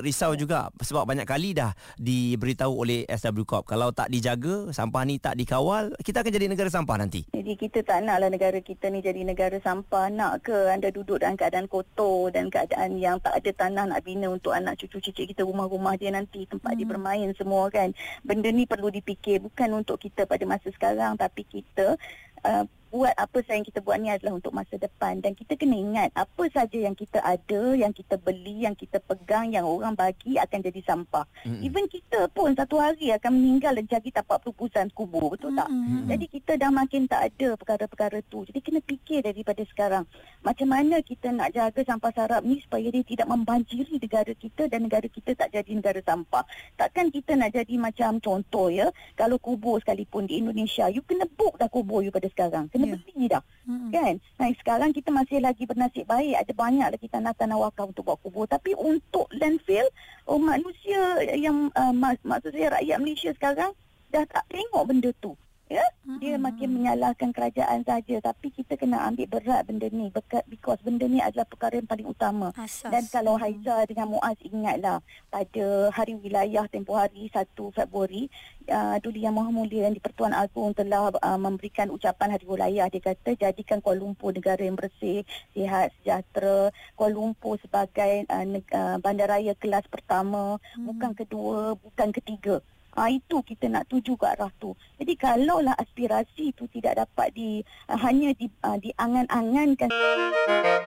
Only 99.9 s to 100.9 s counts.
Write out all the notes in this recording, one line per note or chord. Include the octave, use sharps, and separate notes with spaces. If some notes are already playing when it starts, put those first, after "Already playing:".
Already playing: A#3
A#4 D#5
F4
A#4 D#5
G#3 F4
F3 A#4 D#5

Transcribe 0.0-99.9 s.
risau juga sebab banyak kali dah diberitahu oleh SW Corp kalau tak dijaga sampah ni tak dikawal kita akan jadi negara sampah nanti. Jadi kita tak naklah negara kita ni jadi negara sampah. Nak ke anda duduk dalam keadaan kotor dan keadaan yang tak ada tanah nak bina untuk anak cucu cicit kita rumah-rumah dia nanti tempat hmm. dia bermain semua kan. Benda ni perlu dipikir bukan untuk kita pada masa sekarang tapi kita uh, buat apa sahaja yang kita buat ni adalah untuk masa depan dan kita kena ingat apa saja yang kita ada, yang kita beli, yang kita pegang, yang orang bagi akan jadi sampah. Mm-mm. Even kita pun satu hari akan meninggal dan cari tapak perupusan kubur, betul tak? Mm-mm. Jadi kita dah makin tak ada perkara-perkara tu. Jadi kena fikir daripada sekarang. Macam mana kita nak jaga sampah sarap ni supaya dia tidak membanjiri negara kita dan negara kita tak jadi negara sampah. Takkan kita nak jadi macam contoh ya, kalau kubur sekalipun di Indonesia, you kena book dah kubur you pada sekarang. Kena. Yeah. beli dah. Mm-mm. Kan? Nah, sekarang kita masih lagi bernasib baik. Ada banyak lagi tanah-tanah wakaf untuk buat kubur. Tapi untuk landfill, oh, manusia yang, uh, mak, maksud saya rakyat Malaysia sekarang dah tak tengok benda tu. Ya dia makin menyalahkan kerajaan saja tapi kita kena ambil berat benda ni. Because benda ni adalah perkara yang paling utama. Asas. dan kalau Haiza dengan Muaz ingatlah pada hari wilayah tempoh hari 1 Februari uh, Duli Yang Maha Mulia yang di-Pertuan Agong telah uh, memberikan ucapan hari wilayah. Dia kata jadikan Kuala Lumpur negara yang bersih sihat sejahtera. Kuala Lumpur sebagai uh, neg- uh, bandaraya kelas pertama hmm. bukan kedua bukan ketiga Ah itu kita nak tuju ke arah tu. Jadi kalaulah aspirasi itu tidak dapat di uh, hanya di uh, diangan-angankan